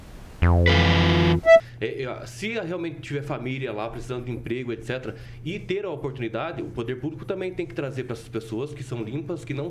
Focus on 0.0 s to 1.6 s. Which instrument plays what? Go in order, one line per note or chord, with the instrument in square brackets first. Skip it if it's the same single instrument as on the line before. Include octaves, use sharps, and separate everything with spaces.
[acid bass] F2
[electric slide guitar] E3 F4 B4
[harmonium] E5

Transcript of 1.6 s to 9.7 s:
É, é, se realmente tiver família lá precisando de emprego, etc., e ter a oportunidade, o poder público também tem que trazer para essas pessoas que são limpas, que não